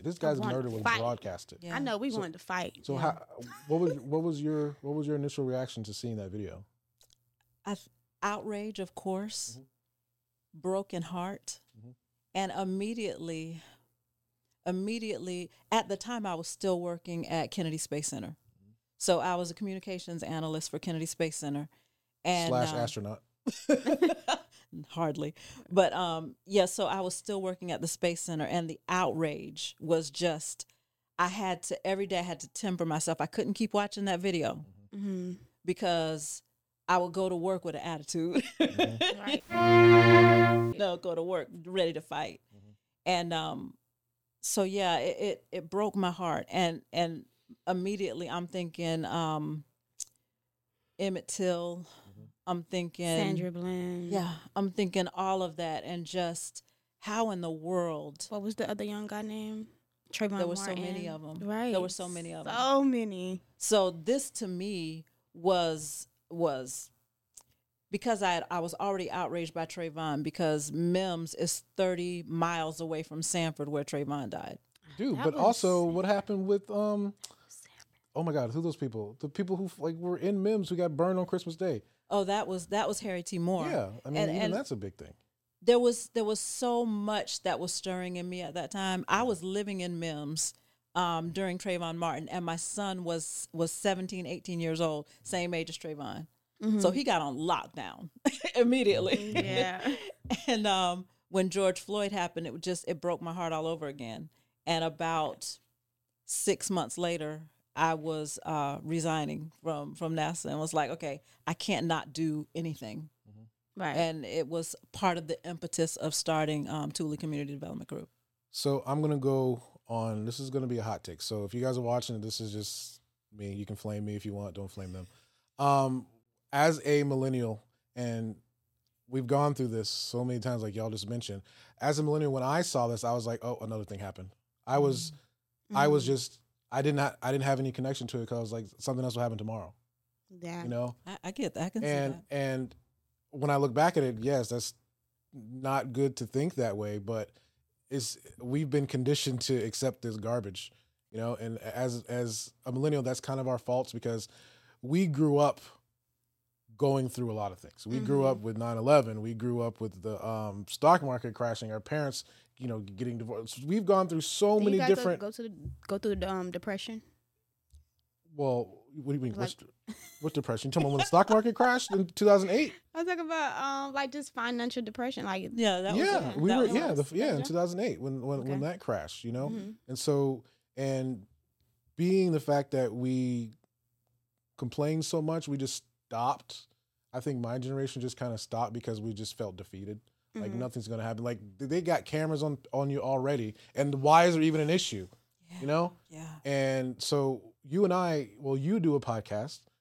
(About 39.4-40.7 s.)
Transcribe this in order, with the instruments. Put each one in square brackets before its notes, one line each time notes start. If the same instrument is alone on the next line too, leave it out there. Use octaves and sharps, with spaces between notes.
[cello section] A#2 F4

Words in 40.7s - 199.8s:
you know, go to work ready to fight, and um, so yeah, it, it it broke my heart, and and immediately I'm thinking um, Emmett Till, I'm thinking Sandra Bland. yeah, I'm thinking all of that, and just how in the world What was the other young guy name? Trayvon There were so many of them. Right. There were so many of them. So many. So this to me was was because I had, I was already outraged by Trayvon because Mims is 30 miles away from Sanford where Trayvon died. Dude, That but was- also what happened with um Oh my god, who those people? The people who like were in Mims who got burned on Christmas Day. Oh, that was that was Harry T. Moore. Yeah. I mean And- even and- that's a big thing. there was there was so much that was stirring in me at that time. I was living in Mims um, during Trayvon Martin, and my son was was 17, 18 years old, same age as Trayvon. So he got on lockdown immediately. Yeah. and um, when George Floyd happened, it just it broke my heart all over again. And about six months later, I was uh, resigning from from NASA and was like, okay, I can't not do anything Right. and it was part of the impetus of starting um, Tooley Community Development Group. So I'm gonna go on. This is gonna be a hot take. So if you guys are watching, this is just me. You can flame me if you want. Don't flame them. Um, as a millennial, and we've gone through this so many times, like y'all just mentioned. As a millennial, when I saw this, I was like, oh, another thing happened. I was, mm-hmm. I was mm-hmm. just, I did not, I didn't have any connection to it because I was like, something else will happen tomorrow. yeah. You know, I, I get that. I can and see that. and when I look back at it, yes, that's not good to think that way, but it's we've been conditioned to accept this garbage, you know. And as as a millennial, that's kind of our faults because we grew up going through a lot of things. We grew up with 9/11. We grew up with the um, stock market crashing. Our parents, you know, getting divorced. We've gone through so Did many you guys go- different. go, to the go through the um depression. well, what do you mean? what's, what depression? You talking about when the stock market crashed in 2008? I was talking about um like just financial depression. Like Yeah, that was yeah, it. we That were was yeah, the, yeah, in 2008 when when, when that crashed, you know, Mhm. and so and being the fact that we complained so much, we just stopped. I think my generation just kind of stopped because we just felt defeated. Like Mhm. nothing's gonna happen. Like they got cameras on on you already, and why is there even an issue? You know, Yeah. and so you and I, well, you do a podcast